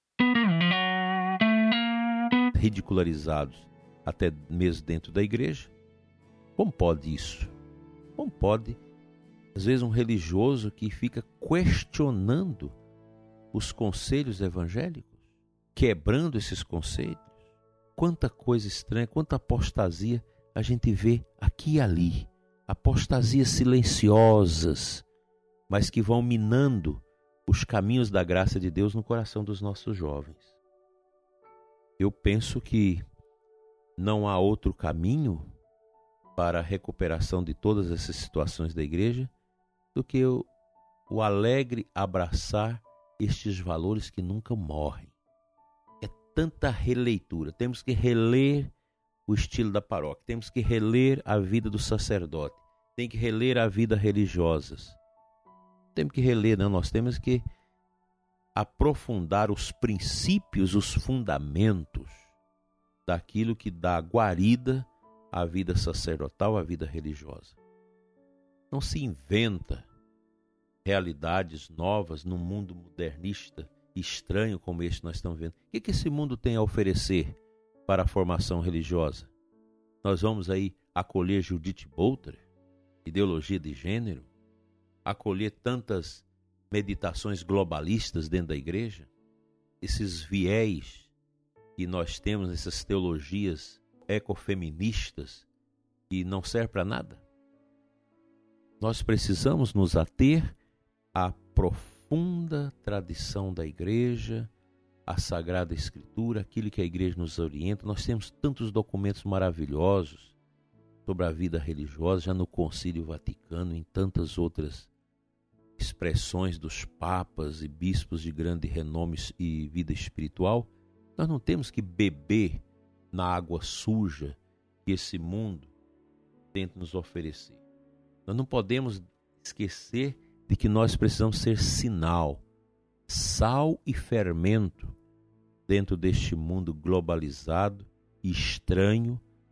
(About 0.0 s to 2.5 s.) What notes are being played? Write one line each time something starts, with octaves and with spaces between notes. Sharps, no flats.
B3
A#3
E3
F3
F#3
A3
A#3
B3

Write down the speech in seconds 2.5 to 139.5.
ridicularizados, até mesmo dentro da igreja. Como pode isso? Como pode, às vezes, um religioso que fica questionando os conselhos evangélicos, quebrando esses conselhos? Quanta coisa estranha, quanta apostasia a gente vê aqui e ali apostasias silenciosas, mas que vão minando os caminhos da graça de Deus no coração dos nossos jovens. Eu penso que não há outro caminho para a recuperação de todas essas situações da igreja do que o, o alegre abraçar estes valores que nunca morrem. É tanta releitura, temos que reler o estilo da paróquia, temos que reler a vida do sacerdote, tem que reler a vida religiosas. Temos que reler, não, nós temos que aprofundar os princípios, os fundamentos daquilo que dá guarida à vida sacerdotal, à vida religiosa. Não se inventa realidades novas num mundo modernista estranho como este nós estamos vendo. O que, esse mundo tem a oferecer? para a formação religiosa. Nós vamos aí acolher Judith Butler, ideologia de gênero, acolher tantas meditações globalistas dentro da igreja, esses viés que nós temos, essas teologias ecofeministas que não servem para nada. Nós precisamos nos ater à profunda tradição da igreja, a Sagrada Escritura, aquilo que a igreja nos orienta. Nós temos tantos documentos maravilhosos sobre a vida religiosa, já no Concílio Vaticano, em tantas outras expressões dos papas e bispos de grande renome e vida espiritual. Nós não temos que beber na água suja que esse mundo tenta nos oferecer. Nós não podemos esquecer de que nós precisamos ser sinal, sal e fermento dentro deste mundo globalizado e estranho